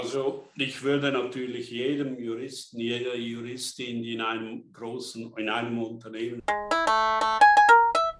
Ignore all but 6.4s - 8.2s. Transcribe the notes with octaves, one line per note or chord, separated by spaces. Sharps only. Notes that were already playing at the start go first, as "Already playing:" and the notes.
G#3
E4
A3
A3
G#5
G#5
A#4
E5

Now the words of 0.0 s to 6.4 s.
Also ich würde natürlich jedem Juristen, jeder Juristin, die in einem großen, in einem Unternehmen